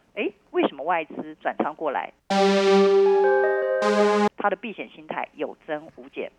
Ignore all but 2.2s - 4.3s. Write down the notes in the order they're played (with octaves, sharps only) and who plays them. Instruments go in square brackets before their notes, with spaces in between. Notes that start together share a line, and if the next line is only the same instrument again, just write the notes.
[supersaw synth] G3 [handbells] G5
[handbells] G4
G4
G4
G#5
C5
D#5
C5
[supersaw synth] G#3 [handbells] D#5
[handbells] G#4